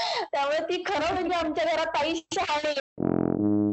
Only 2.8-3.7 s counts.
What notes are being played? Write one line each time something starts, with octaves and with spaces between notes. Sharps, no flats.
F1
G#2